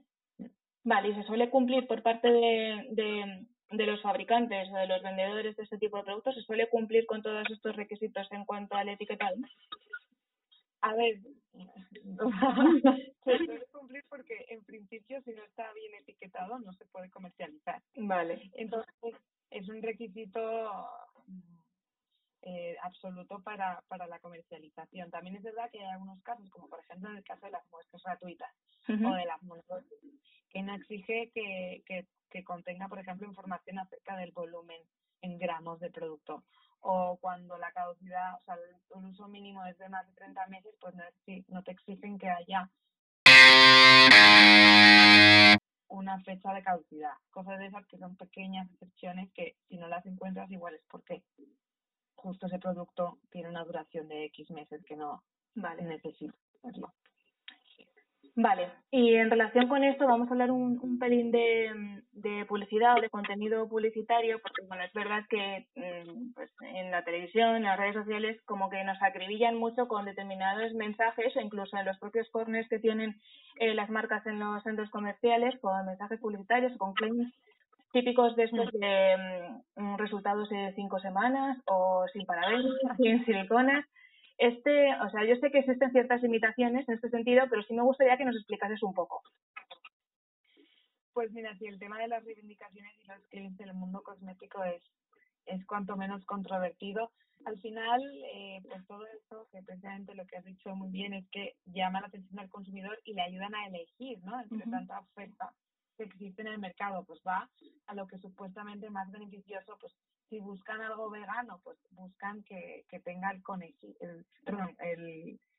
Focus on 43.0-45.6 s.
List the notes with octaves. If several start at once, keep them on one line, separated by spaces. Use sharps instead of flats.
C3
G#2